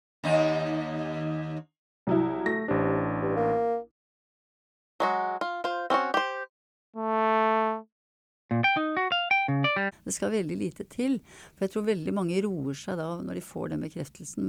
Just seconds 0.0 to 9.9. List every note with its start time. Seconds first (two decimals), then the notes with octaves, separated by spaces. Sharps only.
0.24 D#2 D#4
2.07 C2 F#3 E4
2.46 A3 A#6
2.68 A1 C3 D4
3.22 G2
3.36 A#3
5.00 F#3 G#3 F#4
5.41 F4
5.64 F4 C5
5.90 C4 C#4 F4 F#4
6.14 G4 C5
6.97 A3
8.51 A#2
8.64 G5
8.77 D#4
8.97 F#4
9.12 F5
9.31 G5
9.48 C#3
9.64 D5
9.76 G3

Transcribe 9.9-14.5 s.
Det skal veldig lite til. For jeg tror veldig mange roer seg da når de får den bekreftelsen.